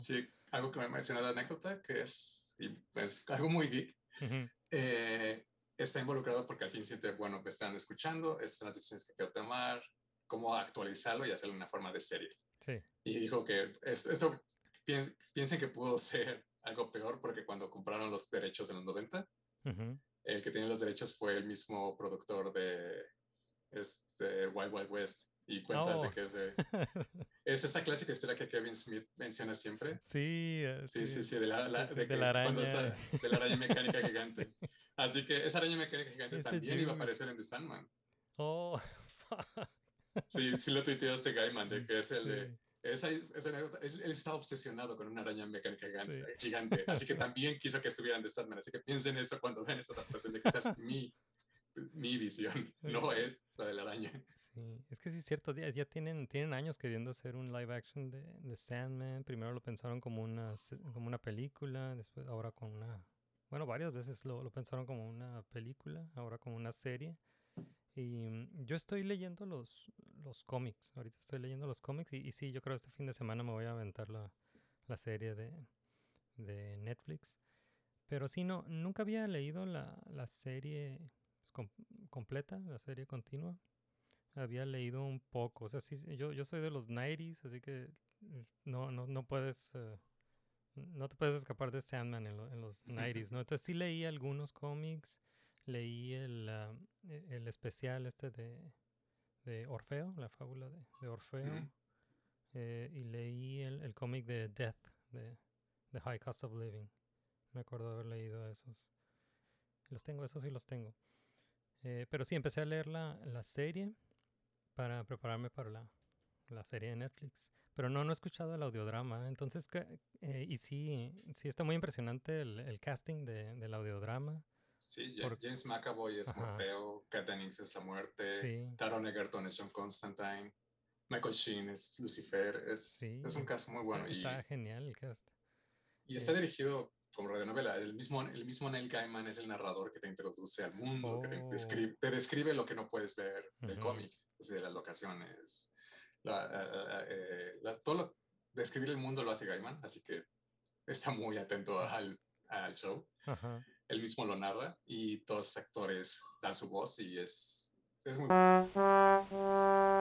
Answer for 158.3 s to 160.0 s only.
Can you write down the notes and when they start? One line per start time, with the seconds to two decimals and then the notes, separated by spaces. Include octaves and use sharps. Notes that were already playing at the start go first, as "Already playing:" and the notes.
Already playing: F#3
158.76 G3
159.33 G3